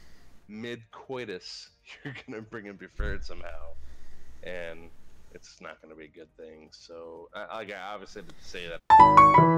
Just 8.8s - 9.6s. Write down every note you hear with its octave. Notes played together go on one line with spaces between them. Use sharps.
A5
G#1 B5
C#6
E3 B5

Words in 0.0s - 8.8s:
mid coitus you're gonna bring up your ferret somehow and it's not gonna be a good thing so I, like i obviously didn't say that